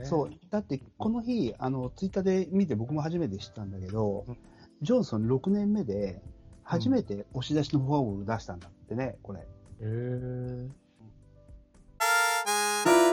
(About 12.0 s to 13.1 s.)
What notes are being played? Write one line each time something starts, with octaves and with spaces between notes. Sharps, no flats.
A4 A#4 F5
G#3 G#5
E4 F4 B4 D5 A#5